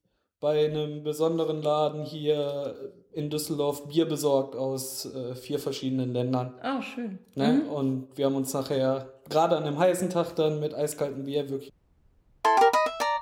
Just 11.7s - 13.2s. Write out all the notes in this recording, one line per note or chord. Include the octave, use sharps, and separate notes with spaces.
E4 A4 C6
G4 A#4
D#5 B5
E5
D5 A#5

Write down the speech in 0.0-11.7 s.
bei einem besonderen Laden hier in Düsseldorf Bier besorgt aus äh, vier verschiedenen Ländern. Ah, schön. Ne? Mhm. Und wir haben uns nachher gerade an einem heißen Tag dann mit eiskaltem Bier wirklich